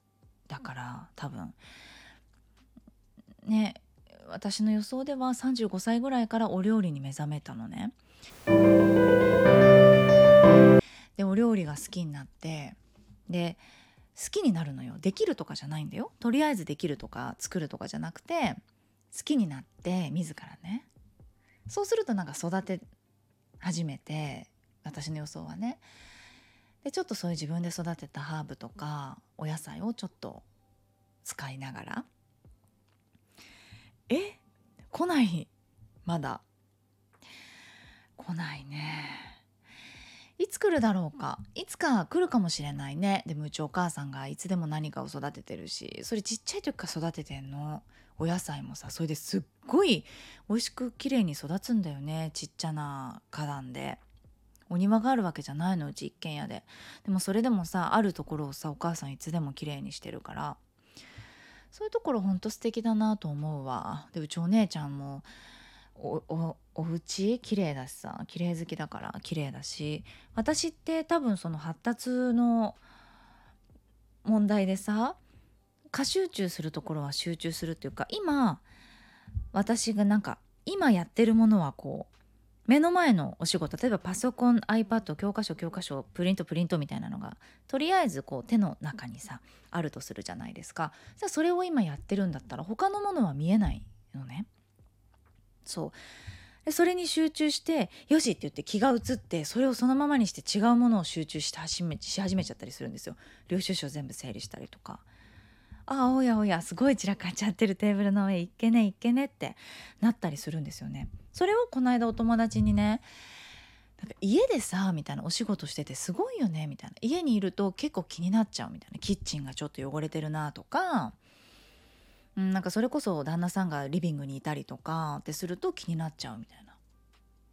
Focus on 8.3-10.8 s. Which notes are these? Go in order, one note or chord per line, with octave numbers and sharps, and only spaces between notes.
A2 E3 G3 D5
C5
C5
B4
B4
C5
C5
C3 G3 D5
D5
D5
D5
D5
D5
C3 E3 G3 C5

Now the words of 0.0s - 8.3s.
だから多分。ね 私の予想では35歳ぐらいからお料理に目覚めたのね。